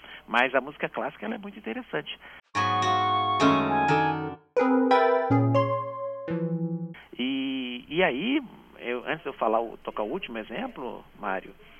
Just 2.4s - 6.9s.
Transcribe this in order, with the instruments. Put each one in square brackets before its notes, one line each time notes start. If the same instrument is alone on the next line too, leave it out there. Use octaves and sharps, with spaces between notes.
[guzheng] G#2 F#3 B3 [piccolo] C#6
[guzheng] F4 F#4
[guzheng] F#2 D#3 C6 [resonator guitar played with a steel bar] G#3 A3 C#4
[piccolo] G#5
[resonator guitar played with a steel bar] D#3 A4 [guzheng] D4
[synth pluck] C4 G#4 A#4 B4
A#4 B4 E5 G5 B5 A6
A#2 C#4 G#4
C#5 C6
E3 F3